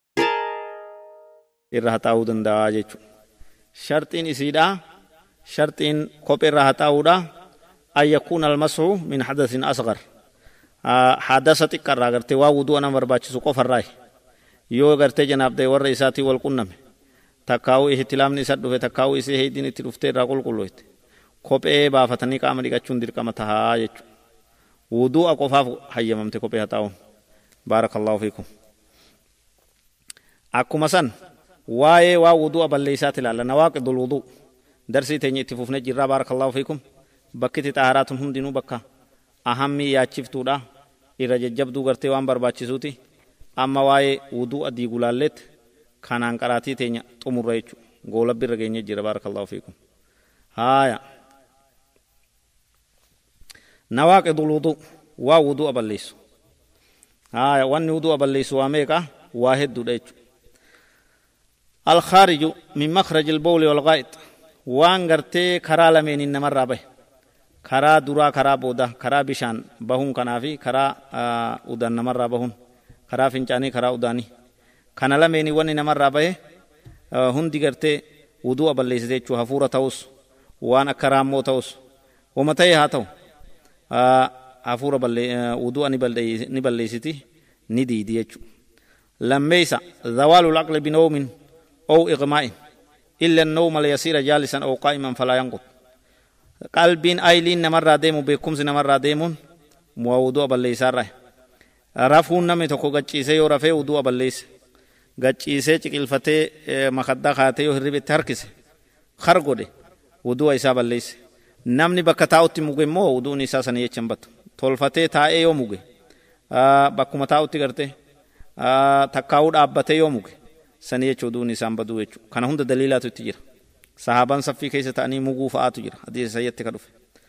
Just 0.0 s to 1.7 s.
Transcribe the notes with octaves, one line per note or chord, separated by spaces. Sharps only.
G#4 A#4 D#5 A5